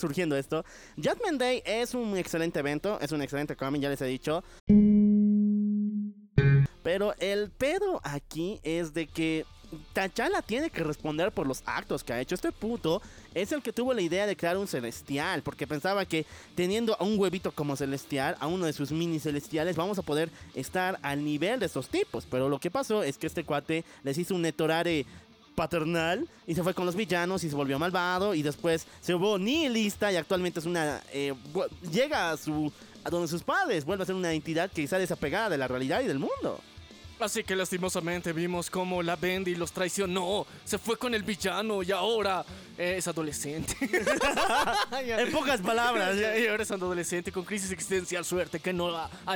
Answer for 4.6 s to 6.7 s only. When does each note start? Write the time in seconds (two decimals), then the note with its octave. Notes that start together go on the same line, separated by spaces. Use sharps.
4.69 G#3
6.38 C#3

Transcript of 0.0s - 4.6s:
surgiendo esto. Judgment Day es un excelente evento, es un excelente cómic, ya les he dicho.